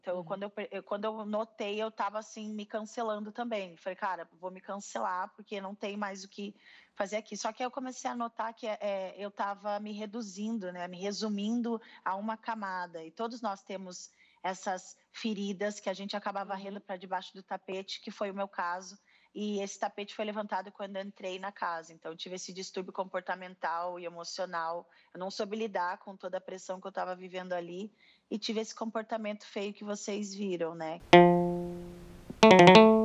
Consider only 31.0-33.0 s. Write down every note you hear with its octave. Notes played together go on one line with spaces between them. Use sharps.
F3
A3
F#3
F3
F#3
A3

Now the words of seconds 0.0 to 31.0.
Então, uhum. quando, eu, eu, quando eu notei, eu estava assim, me cancelando também. Falei, cara, vou me cancelar, porque não tem mais o que fazer aqui. Só que eu comecei a notar que é, eu estava me reduzindo, né? Me resumindo a uma camada. E todos nós temos essas feridas que a gente acaba varrendo uhum. para debaixo do tapete, que foi o meu caso. E esse tapete foi levantado quando entrei na casa. Então, tive esse distúrbio comportamental e emocional. Eu não soube lidar com toda a pressão que eu estava vivendo ali e tive esse comportamento feio que vocês viram, né?